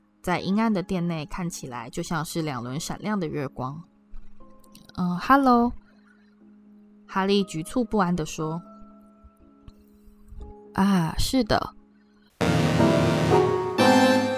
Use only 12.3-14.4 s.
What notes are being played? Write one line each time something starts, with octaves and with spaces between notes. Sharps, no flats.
F2 A#2 D#3
G3 A#3 E4
F#4 G#4 A#5
G#2 B3 C4 G5 A5